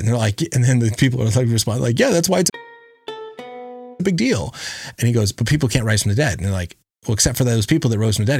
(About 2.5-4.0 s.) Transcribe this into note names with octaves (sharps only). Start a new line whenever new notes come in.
A#4
A4
B3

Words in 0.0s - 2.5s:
And they're like, and then the people are like respond like, yeah, that's why it's